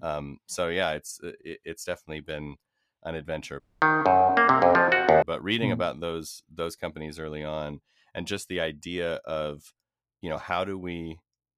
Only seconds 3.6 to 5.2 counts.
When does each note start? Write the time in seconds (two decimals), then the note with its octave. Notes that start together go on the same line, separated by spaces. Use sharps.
3.82 D#3
4.06 F#2
4.37 A#3
4.49 C3
4.62 F2
4.75 F3
4.92 F#4
5.09 D#2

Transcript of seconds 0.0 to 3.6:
Um, so yeah, it's it, it's definitely been an adventure.